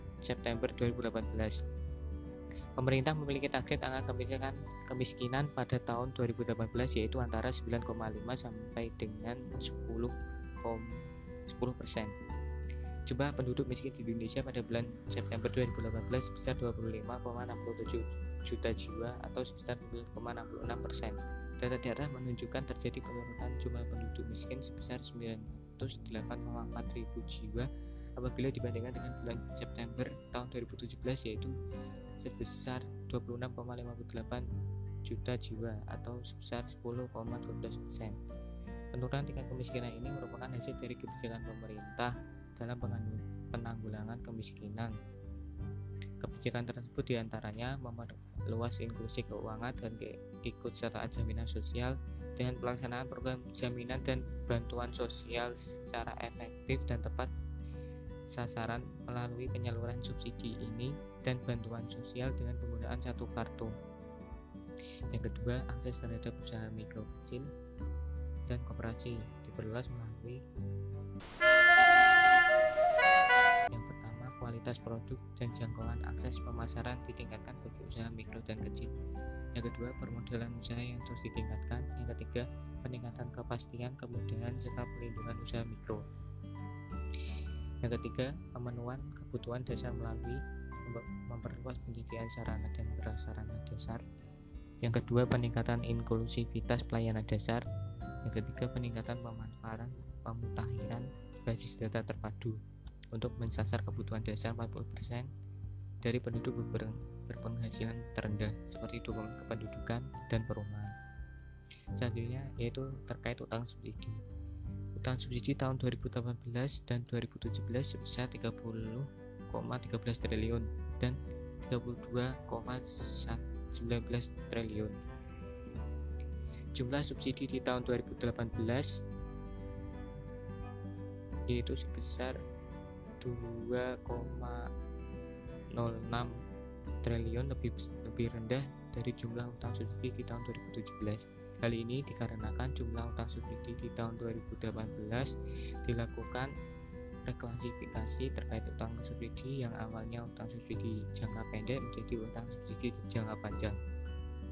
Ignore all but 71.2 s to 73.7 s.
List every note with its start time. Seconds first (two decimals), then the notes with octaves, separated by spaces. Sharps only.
71.42 F4 D#5
71.68 F5
71.76 F#5
71.84 F5
71.95 F#5
72.22 F#5
72.48 D#5
72.76 D#5
72.83 F5
72.91 D#5
72.98 B4
73.02 C#5 F#5
73.29 B4 F#5
73.43 F5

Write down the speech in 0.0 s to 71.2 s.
September 2018. Pemerintah memiliki target angka kemiskinan, kemiskinan pada tahun 2018 yaitu antara 9,5 sampai dengan 10, 10 persen. Jumlah penduduk miskin di Indonesia pada bulan September 2018 sebesar 25,67 juta jiwa atau sebesar 9,66 persen. Data di menunjukkan terjadi penurunan jumlah penduduk miskin sebesar 908,4 ribu jiwa apabila dibandingkan dengan bulan September tahun 2017 yaitu sebesar 26,58 juta jiwa atau sebesar 10,12 persen. Penurunan tingkat kemiskinan ini merupakan hasil dari kebijakan pemerintah dalam penanggulangan kemiskinan. Kebijakan tersebut di antaranya memperluas inklusi keuangan dan keikut sertaan jaminan sosial dengan pelaksanaan program jaminan dan bantuan sosial secara efektif dan tepat sasaran melalui penyaluran subsidi ini dan bantuan sosial dengan penggunaan satu kartu. Yang kedua, akses terhadap usaha mikro kecil dan koperasi diperluas melalui